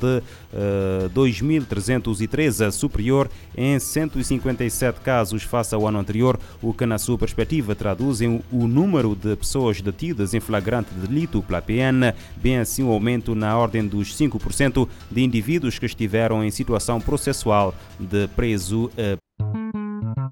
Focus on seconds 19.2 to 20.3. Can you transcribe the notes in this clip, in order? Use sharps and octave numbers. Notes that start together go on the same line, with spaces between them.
G#2
A3
G#3
A2
C3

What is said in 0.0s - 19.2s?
de uh, eh, 2.313, superior em 157 casos face ao ano anterior, o que, na sua perspectiva, traduzem o número de pessoas detidas em flagrante delito pela PN, bem assim um aumento na ordem dos 5% de indivíduos que estiveram em situação processual de preso uh,